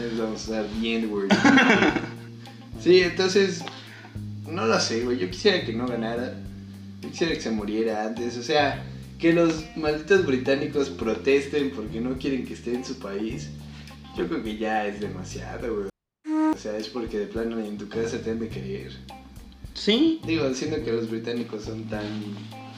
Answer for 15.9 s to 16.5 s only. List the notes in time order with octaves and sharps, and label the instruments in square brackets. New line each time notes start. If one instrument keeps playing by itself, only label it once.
[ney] D#4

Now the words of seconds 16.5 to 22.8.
O sea, es porque de plano en tu casa te han de querer. ¿Sí? Digo, diciendo que los británicos son tan.